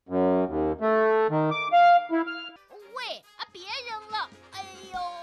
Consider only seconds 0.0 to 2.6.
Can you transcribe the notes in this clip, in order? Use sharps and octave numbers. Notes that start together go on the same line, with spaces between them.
F#2
D#2
A3
D#3
D6
F5
E4
F6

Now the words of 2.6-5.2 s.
喂，啊，别扔了！哎呦，